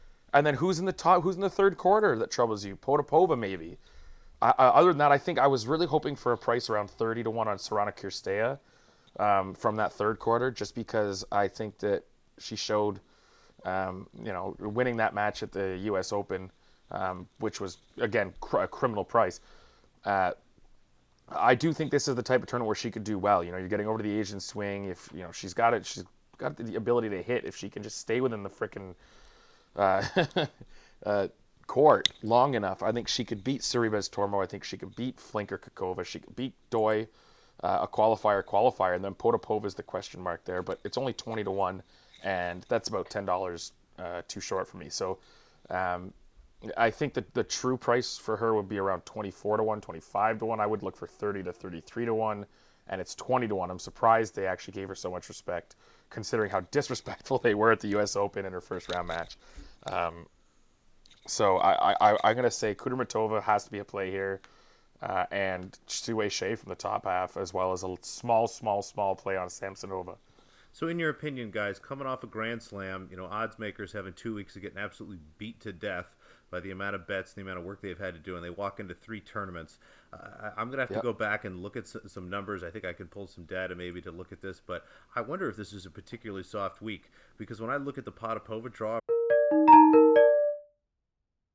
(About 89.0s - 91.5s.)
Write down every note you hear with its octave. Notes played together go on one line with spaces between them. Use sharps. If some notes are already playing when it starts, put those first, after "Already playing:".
A#4
D5
D#4
A#5
D#4 A5
A#4
D5